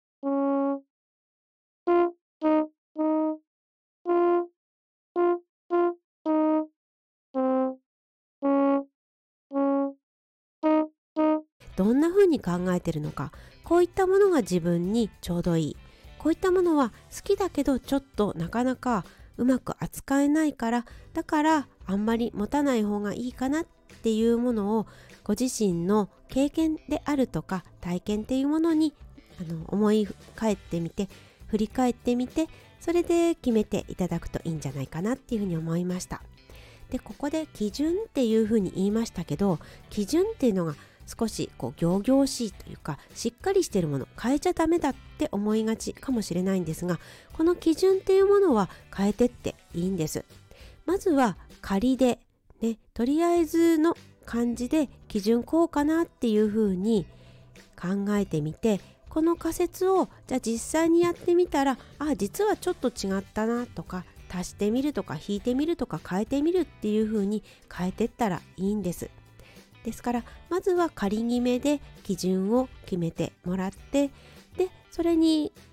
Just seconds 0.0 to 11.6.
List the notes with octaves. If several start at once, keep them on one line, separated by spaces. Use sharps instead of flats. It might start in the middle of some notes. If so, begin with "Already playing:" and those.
C#4
F4
D#4
D#4
F4
F4
F4
D#4
C4
C#4
C#4
D#4
D#4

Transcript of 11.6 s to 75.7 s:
どんな風に考えてるのかこういったものが自分にちょうどいいこういったものは好きだけどちょっとなかなかうまく扱えないからだからあんまり持たない方がいいかなっていうものをご自身の経験であるとか体験っていうものにあの思い返ってみて振り返ってみてそれで決めていただくといいんじゃないかなっていうふうに思いました。でここで基準っていうふうに言いましたけど基準っていうのが少しこう仰々しいというかしっかりしてるもの変えちゃダメだって思いがちかもしれないんですがこの基準っていうものは変えてっていいんです。まずは仮でねとりあえずの感じで基準こうかなっていうふうに考えてみてこの仮説をじゃあ実際にやってみたらあ実はちょっと違ったなとか足してみるとか引いてみるとか変えてみるっていう風に変えてったらいいんです。ですからまずは仮決めで基準を決めてもらってでそれに